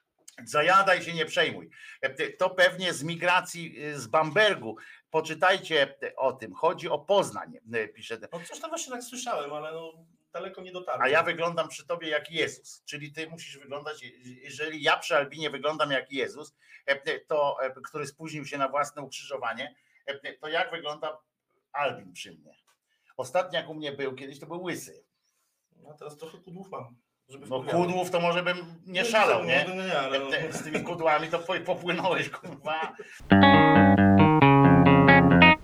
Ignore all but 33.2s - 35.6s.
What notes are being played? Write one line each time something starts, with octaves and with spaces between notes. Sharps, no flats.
G2
C#4
D#3
G2
G2
D#3
C#3
F2
C#3
F2 C#4
F2
D#4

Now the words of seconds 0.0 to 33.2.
Zajadaj się, nie przejmuj. E, To pewnie z migracji y, z Bambergu. Poczytajcie o tym. Chodzi o Poznań, e, pisze. No coś tam właśnie tak słyszałem, ale no daleko nie dotarłem. A ja wyglądam przy tobie jak Jezus. Czyli ty musisz wyglądać, jeżeli ja przy Albinie wyglądam jak Jezus, e, to, e, który spóźnił się na własne ukrzyżowanie, e, to jak wygląda Albin przy mnie? Ostatni jak u mnie był, kiedyś to był łysy. No, teraz trochę kudłów mam. Żeby No kudłów to może bym nie szalał, nie? No, nie, ale no, Z tymi kudłami to po- popłynąłeś, kurwa,